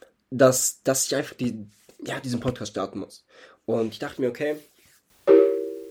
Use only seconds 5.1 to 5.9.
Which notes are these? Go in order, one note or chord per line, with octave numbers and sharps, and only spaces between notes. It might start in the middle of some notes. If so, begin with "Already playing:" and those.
E4 F4 G4 A#4 C#5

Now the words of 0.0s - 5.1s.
dass, dass ich einfach die, ja, diesen Podcast starten muss. Und ich dachte mir, okay,